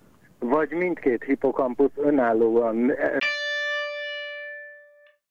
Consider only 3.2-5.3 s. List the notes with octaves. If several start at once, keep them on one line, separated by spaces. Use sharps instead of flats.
D5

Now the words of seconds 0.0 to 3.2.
vagy mindkét hipokampusz önállóan e,